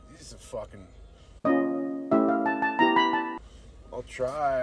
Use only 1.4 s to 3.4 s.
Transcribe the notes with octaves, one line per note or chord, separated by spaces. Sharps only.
A#3 C#4 F4 D#5
A3 C#4 E4 G4 E5
F5
A5
A5
B3 E4 G4 A#5
B5
A5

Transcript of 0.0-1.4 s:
He's a fucking